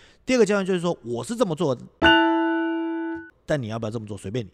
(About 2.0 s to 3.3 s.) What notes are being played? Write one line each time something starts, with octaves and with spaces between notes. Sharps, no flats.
E4 A5 F#6 F7